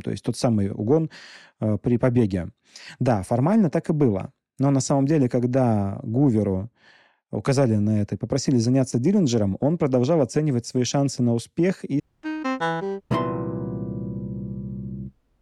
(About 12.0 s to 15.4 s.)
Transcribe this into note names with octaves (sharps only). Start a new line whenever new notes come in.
D#4
C4
E3
G3
C2 A#2 E3 F#3 B3 C6